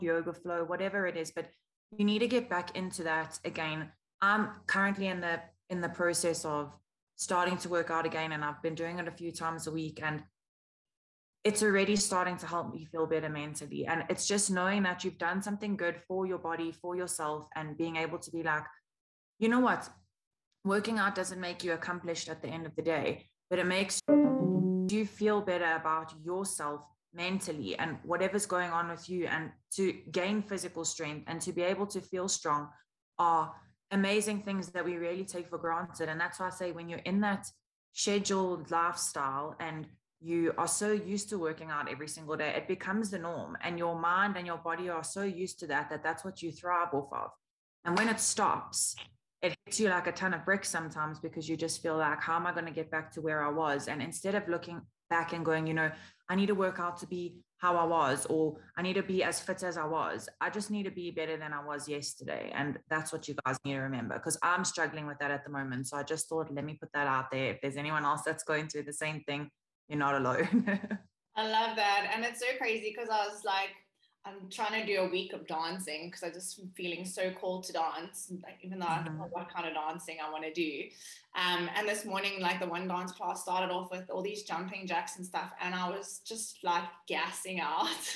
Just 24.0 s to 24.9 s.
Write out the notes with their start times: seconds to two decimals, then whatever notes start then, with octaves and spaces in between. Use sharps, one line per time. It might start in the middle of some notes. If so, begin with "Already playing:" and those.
24.08 D4
24.24 C4
24.40 F#3
24.55 F#3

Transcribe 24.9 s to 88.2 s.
you feel better about yourself mentally and whatever's going on with you. And to gain physical strength and to be able to feel strong are amazing things that we really take for granted. And that's why I say when you're in that scheduled lifestyle and you are so used to working out every single day, it becomes the norm. And your mind and your body are so used to that that that's what you thrive off of. And when it stops, it hits you like a ton of bricks sometimes because you just feel like, how am I going to get back to where I was? And instead of looking back and going, you know, I need to work out to be how I was, or I need to be as fit as I was. I just need to be better than I was yesterday. And that's what you guys need to remember because I'm struggling with that at the moment. So I just thought, let me put that out there. If there's anyone else that's going through the same thing, you're not alone. I love that. And it's so crazy because I was like, I'm trying to do a week of dancing because I just feeling so called to dance, even though I don't know mm-hmm. what kind of dancing I want to do. Um, and this morning, like the one dance class started off with all these jumping jacks and stuff, and I was just like gassing out.